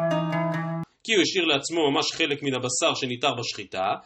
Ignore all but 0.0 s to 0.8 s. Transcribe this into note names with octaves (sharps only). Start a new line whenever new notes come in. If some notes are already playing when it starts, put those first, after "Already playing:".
Already playing: E3
D#4
E3
E3